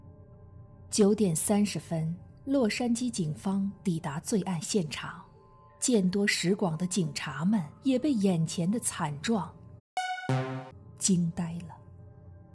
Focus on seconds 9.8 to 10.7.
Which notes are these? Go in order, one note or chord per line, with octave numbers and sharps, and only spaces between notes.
F#5
C3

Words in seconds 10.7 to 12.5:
惊呆了。